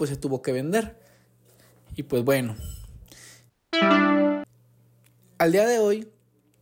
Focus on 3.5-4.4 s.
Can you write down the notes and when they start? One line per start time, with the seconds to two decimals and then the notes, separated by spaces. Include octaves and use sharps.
3.73 E4
3.81 G3
3.90 D4